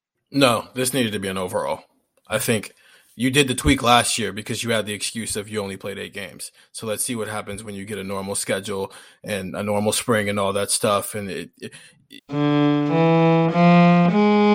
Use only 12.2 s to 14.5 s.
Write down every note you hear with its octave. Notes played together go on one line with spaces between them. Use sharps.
D3
E3
F3
G#3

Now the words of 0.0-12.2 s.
No, this needed to be an overhaul. I think you did the tweak last year because you had the excuse of you only played eight games. So let's see what happens when you get a normal schedule and a normal spring and all that stuff. And it, it